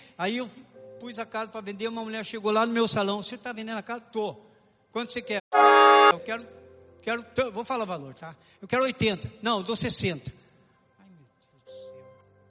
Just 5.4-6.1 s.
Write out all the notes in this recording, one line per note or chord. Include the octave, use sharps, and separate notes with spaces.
A#3 D#4 G#4 C#5 F5